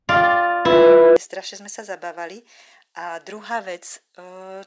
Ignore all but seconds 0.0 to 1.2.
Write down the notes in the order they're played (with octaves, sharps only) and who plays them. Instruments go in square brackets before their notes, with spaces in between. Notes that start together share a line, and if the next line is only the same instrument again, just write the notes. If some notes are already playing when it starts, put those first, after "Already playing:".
[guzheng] F4 D5 F5
[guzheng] E4 [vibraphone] F4 B4